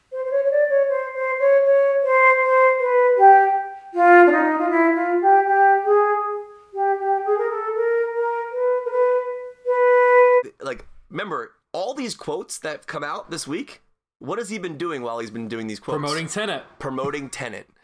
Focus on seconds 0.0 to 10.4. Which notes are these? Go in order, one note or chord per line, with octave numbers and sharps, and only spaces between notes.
C5
C5
C#5
C#5
D5
C#5
C5
C5
C#5
C#5
C5
C5
B4
G4
F4
D4
D#4
F4
E4
F4
G4
G4
G#4
G4
G4
G#4
A#4
A4
A#4
A#4
B4
A#4
B4
B4